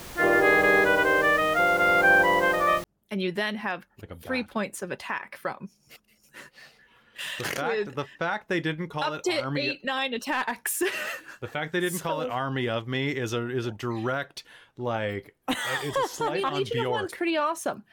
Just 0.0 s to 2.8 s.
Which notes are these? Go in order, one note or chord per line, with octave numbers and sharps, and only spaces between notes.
G2 D#3 G3 F4
G#4
G#4
B4
B4
C5
D5
D#5
G2 F3 F5
F5
G5
B5
C5
D#5
D5
D#5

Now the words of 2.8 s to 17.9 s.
And you then have like three points of attack from The fact the fact they didn't call up it to army eight, nine attacks. the fact they didn't call it army of me is a is a direct like uh, it's a I slight mean, on Legion of One's Bjork. pretty awesome.